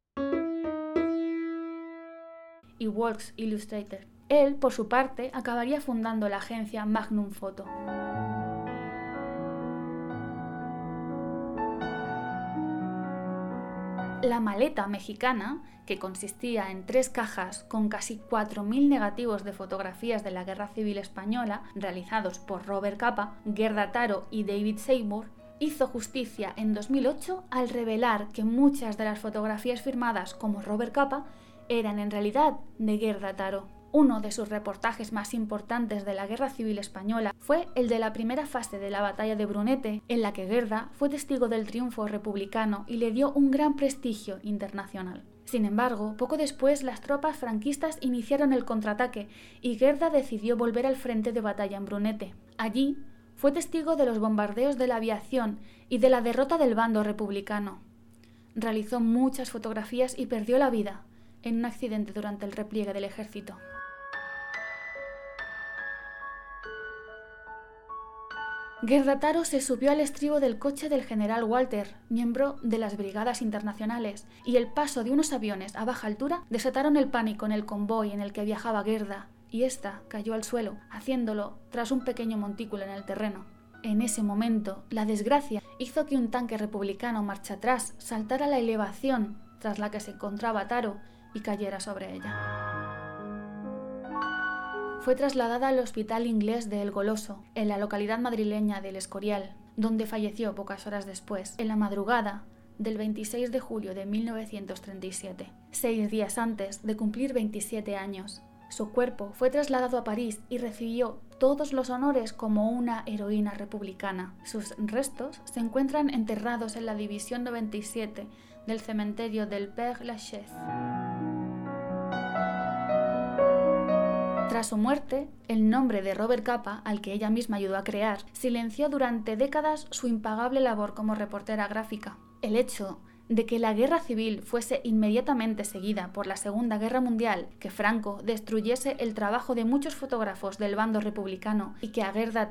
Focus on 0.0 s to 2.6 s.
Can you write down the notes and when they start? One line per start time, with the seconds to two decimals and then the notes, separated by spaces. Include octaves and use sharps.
0.17 C#4
0.32 E4
0.64 D#4
0.96 E4